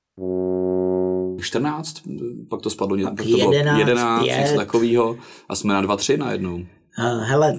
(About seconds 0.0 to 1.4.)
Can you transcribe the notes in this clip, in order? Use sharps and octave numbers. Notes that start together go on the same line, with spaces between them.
F#2